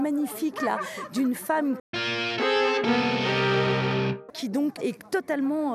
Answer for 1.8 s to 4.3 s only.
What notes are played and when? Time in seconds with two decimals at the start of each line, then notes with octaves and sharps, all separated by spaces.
1.94 A#3 F4
2.38 C4 G#4 A4
2.84 C2 A#3 B3 A4
3.23 G4 A#4 D#5